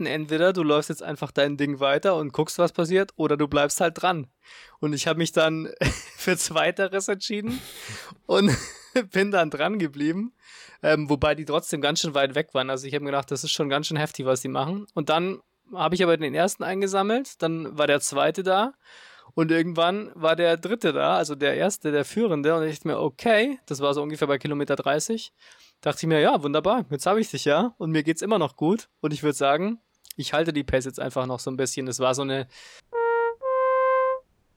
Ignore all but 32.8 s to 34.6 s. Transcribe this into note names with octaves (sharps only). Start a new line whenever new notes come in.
A#4
C5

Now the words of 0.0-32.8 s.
Entweder du läufst jetzt einfach dein Ding weiter und guckst, was passiert, oder du bleibst halt dran. Und ich habe mich dann für Zweiteres entschieden und bin dann dran geblieben ähm, wobei die trotzdem ganz schön weit weg waren. Also ich habe mir gedacht, das ist schon ganz schön heftig, was die machen. Und dann habe ich aber den ersten eingesammelt, dann war der zweite da und irgendwann war der dritte da, also der erste, der Führende. Und ich dachte mir, okay, das war so ungefähr bei Kilometer 30. Dachte ich mir, ja, wunderbar, jetzt habe ich dich ja und mir geht's immer noch gut. Und ich würde sagen, ich halte die Pace jetzt einfach noch so ein bisschen. Das war so eine